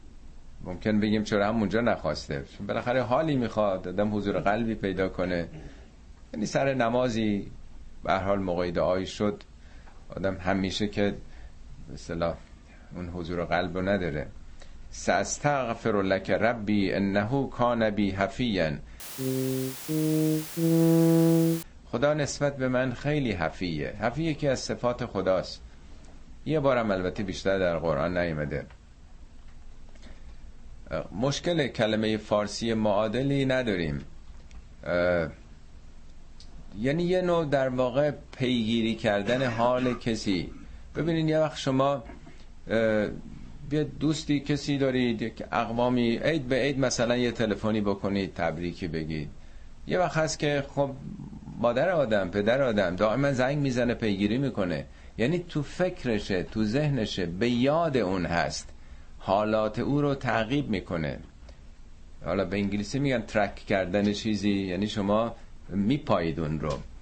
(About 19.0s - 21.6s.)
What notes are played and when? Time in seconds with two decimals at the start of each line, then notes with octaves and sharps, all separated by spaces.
19.19 C3
19.89 D#3
20.58 E3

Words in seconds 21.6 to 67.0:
خدا نسبت به من خیلی حفیه. حفیه که از صفات خداست. یه بارم البته بیشتر در قرآن نیمده مشکل کلمه فارسی معادلی نداریم. یعنی یه نوع در واقع پیگیری کردن حال کسی. ببینید یه وقت شما یه دوستی کسی دارید یک اقوامی عید به عید مثلا یه تلفنی بکنید تبریکی بگید. یه وقت هست که خب مادر آدم پدر آدم دائما زنگ می‌زنه پیگیری می‌کنه. یعنی تو فکرشه تو ذهنشه به یاد اون هست. حالات او رو تعقیب می‌کنه. حالا به انگلیسی میگن ترک کردن چیزی یعنی شما میپایید اون رو.